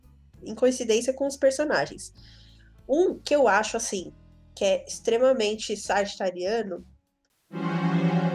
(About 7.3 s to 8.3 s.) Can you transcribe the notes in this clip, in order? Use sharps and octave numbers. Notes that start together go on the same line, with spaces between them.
E3 F3 G3 C#4 F#4 C5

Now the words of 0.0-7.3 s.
em coincidência com os personagens. Um que eu acho assim, que é extremamente sagitariano,